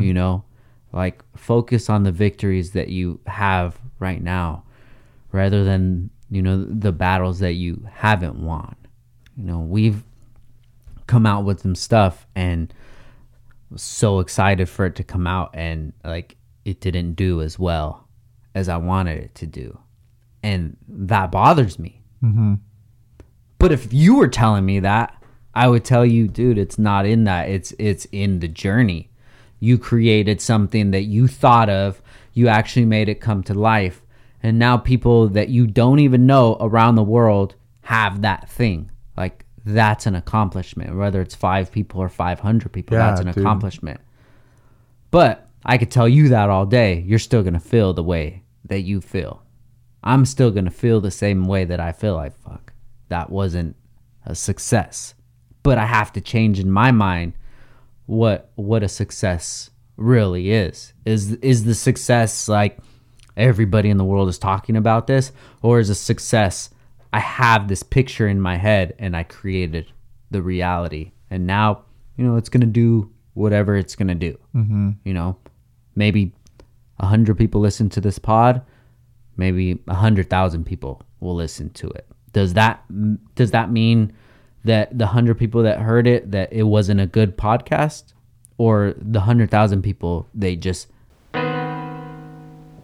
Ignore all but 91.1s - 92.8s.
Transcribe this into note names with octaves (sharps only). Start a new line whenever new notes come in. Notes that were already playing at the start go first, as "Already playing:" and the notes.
D#3 B3 C4 B4 C5